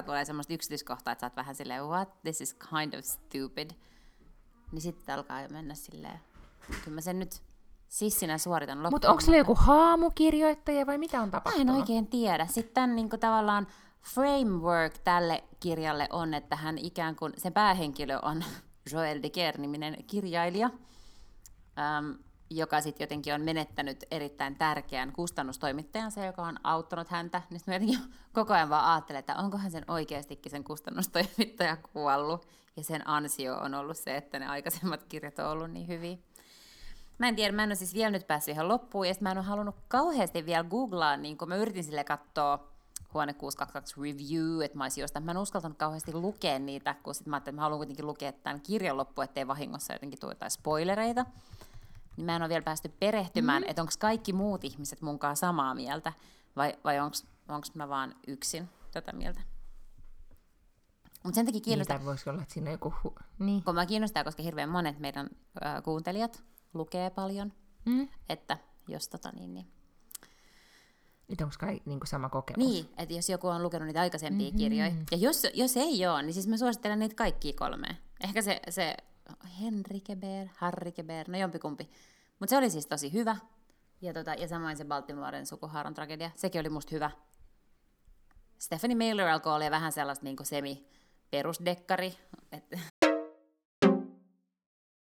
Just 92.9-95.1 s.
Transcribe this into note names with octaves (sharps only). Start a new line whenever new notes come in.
D#4 A#4 C5 C#5 D#5 E5
F#3 G#3 C4 G4